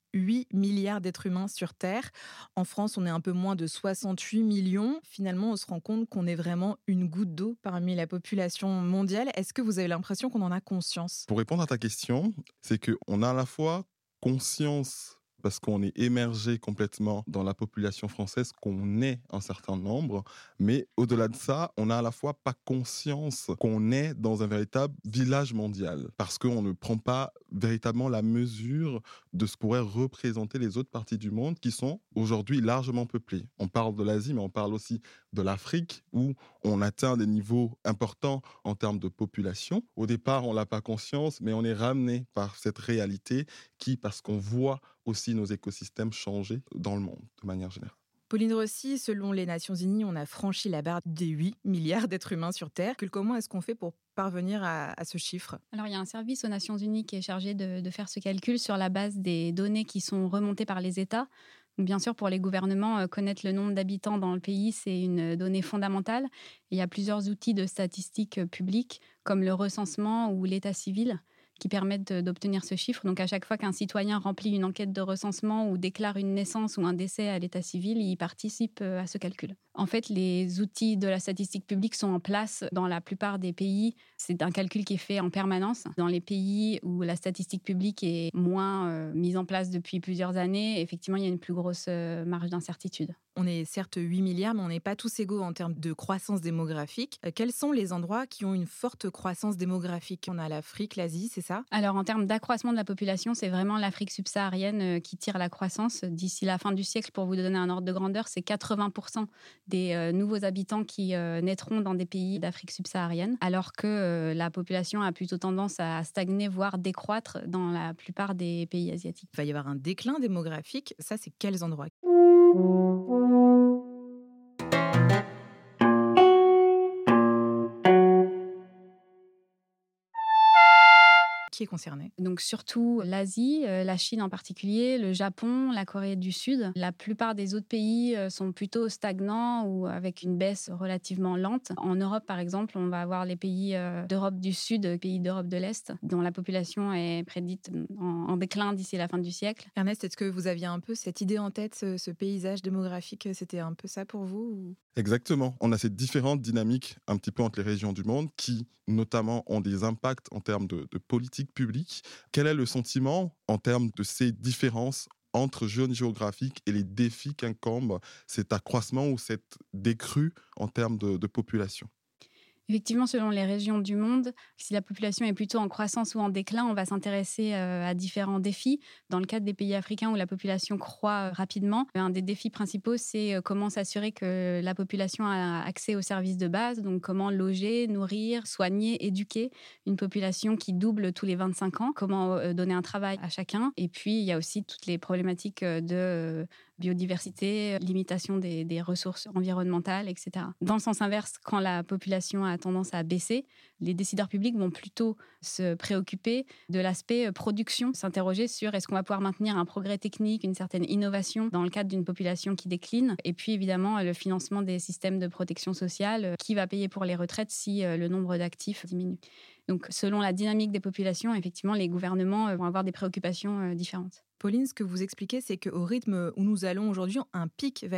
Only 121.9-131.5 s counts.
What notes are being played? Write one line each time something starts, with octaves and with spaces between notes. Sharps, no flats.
F4
F#3
B3
E2
E3 C#4 C5
B2 F3
G3 G#3
A#2
F#4
A#2
F#3
A5
F5